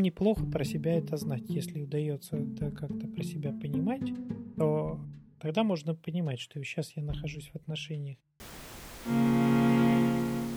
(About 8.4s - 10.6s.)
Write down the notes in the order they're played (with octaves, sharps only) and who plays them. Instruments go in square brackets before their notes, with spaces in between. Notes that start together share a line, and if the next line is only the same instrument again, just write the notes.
[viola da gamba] C#3 F3 A#3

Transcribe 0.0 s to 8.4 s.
неплохо про себя это знать. Если удается это как-то про себя понимать, то тогда можно понимать, что сейчас я нахожусь в отношениях